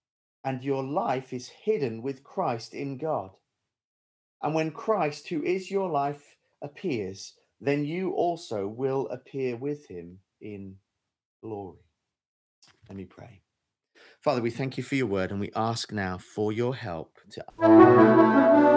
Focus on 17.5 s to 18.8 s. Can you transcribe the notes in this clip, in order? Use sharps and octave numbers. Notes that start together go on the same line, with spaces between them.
A2 E4
B2 F#4
A3 E4
A3 E4
B2 C#4
B2 D4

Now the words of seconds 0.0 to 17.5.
and your life is hidden with Christ in God. And when Christ, who is your life, appears, then you also will appear with him in glory. Let me pray. Father, we thank you for your word and we ask now for your help to